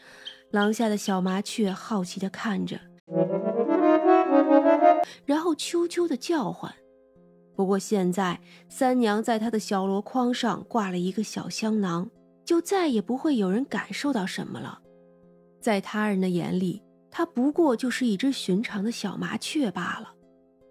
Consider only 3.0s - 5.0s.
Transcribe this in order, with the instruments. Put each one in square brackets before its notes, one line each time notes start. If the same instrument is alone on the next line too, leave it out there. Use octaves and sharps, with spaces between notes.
[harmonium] E3 F#3
F3 G3
G3 A3
G#3 A#3
D4 E4
F#4
D#4 F4
E4 F#4
C#4 D#4
C#4 D#4
D4 E4
D#4 F4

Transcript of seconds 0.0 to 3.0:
廊下的小麻雀好奇地看着，